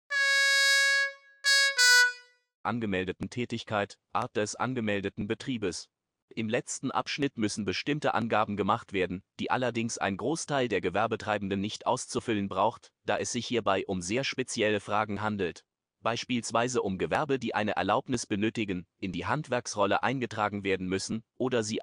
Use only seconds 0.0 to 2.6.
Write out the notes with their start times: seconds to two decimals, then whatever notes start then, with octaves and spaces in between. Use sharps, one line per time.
0.12 C#5
1.45 C#5
1.78 B4